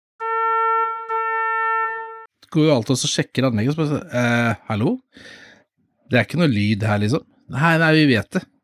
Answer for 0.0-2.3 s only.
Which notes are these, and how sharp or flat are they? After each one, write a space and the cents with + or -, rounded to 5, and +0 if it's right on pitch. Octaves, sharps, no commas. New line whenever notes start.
A4 +45
A4 +35